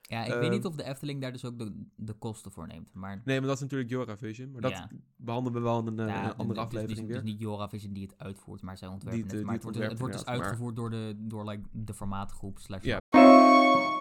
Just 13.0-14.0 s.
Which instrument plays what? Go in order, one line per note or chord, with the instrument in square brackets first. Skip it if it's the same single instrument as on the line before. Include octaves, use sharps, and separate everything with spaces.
[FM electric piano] C4 C#5 [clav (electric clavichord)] D#4 F4 E5 [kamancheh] C#6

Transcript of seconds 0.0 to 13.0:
Ja, ik Ehm, weet niet of de Efteling daar dus ook de, de kosten voor neemt. Maar Nee, maar dat is natuurlijk Joravision. Maar dat Ja. behandelen we wel in een, eh, ja, andere aflevering weer. Het is niet Joravision die het uitvoert, maar zij ontwerpen Die het. Maar het wordt, het wordt dus uitgevoerd door de, door like, de formaatgroep slash Ja.